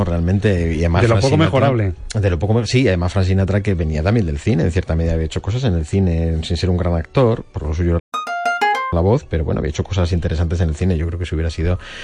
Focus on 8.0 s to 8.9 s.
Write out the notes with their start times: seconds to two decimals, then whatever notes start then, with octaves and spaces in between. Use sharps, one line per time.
8.14 D#6
8.27 F5
8.45 F5
8.61 G#4
8.75 C5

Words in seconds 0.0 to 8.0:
Realmente. Y además De lo Frank poco Sinatra- mejorable. De lo poco, sí, además Frank Sinatra que venía también del cine, en cierta medida había hecho cosas en el cine sin ser un gran actor, por lo suyo era